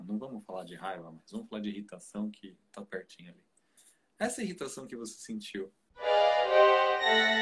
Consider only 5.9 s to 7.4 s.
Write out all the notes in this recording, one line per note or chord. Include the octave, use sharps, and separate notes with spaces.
G#4 B4 D5 D#5 F5
G4 C5 D#5 F#5
A3 E5 F#5 A5 A#6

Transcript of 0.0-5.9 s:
Não vamos falar de raiva, mas vamos falar de irritação que está pertinho ali. Essa irritação que você sentiu